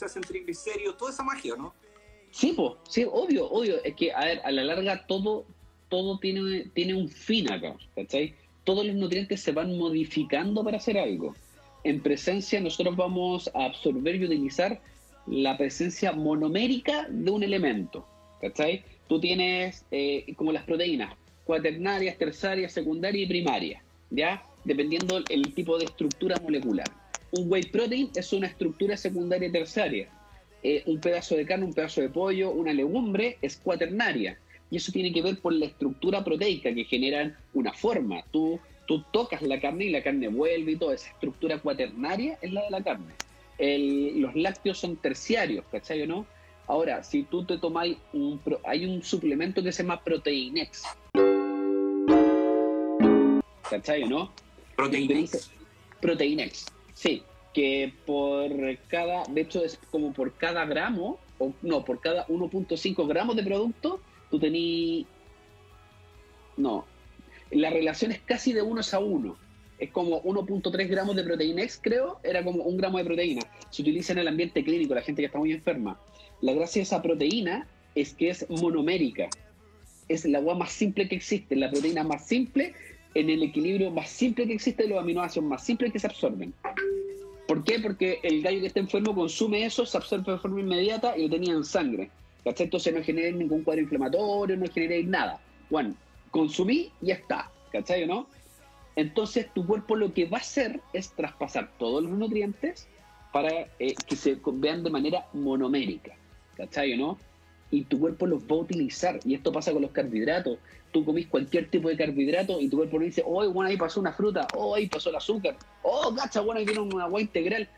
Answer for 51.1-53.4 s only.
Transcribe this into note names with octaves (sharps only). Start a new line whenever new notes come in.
D4 G4 B4
D#4 F#4 A4 C#5 F5
A3 C#4 E4 G#4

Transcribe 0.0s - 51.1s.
hacen triglicéridos, toda esa magia, ¿no? Sí, po, sí, obvio, obvio. Es que, a ver, a la larga todo, todo tiene, tiene un fin acá, ¿cachai? Todos los nutrientes se van modificando para hacer algo. En presencia nosotros vamos a absorber y utilizar la presencia monomérica de un elemento, ¿cachai? Tú tienes eh, como las proteínas, cuaternarias, terciarias, secundarias y primarias, ¿ya? Dependiendo el tipo de estructura molecular. Un whey protein es una estructura secundaria y terciaria eh, un pedazo de carne, un pedazo de pollo, una legumbre es cuaternaria. Y eso tiene que ver por la estructura proteica que generan una forma. Tú, tú tocas la carne y la carne vuelve y toda esa estructura cuaternaria es la de la carne. El- los lácteos son terciarios, ¿cachai o no? Ahora, si tú te tomáis un... pro- hay un suplemento que se llama Proteinex,